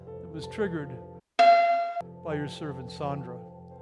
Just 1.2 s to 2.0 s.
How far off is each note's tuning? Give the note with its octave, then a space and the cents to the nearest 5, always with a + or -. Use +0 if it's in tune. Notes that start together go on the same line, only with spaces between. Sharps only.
F5 -30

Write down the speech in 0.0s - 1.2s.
was triggered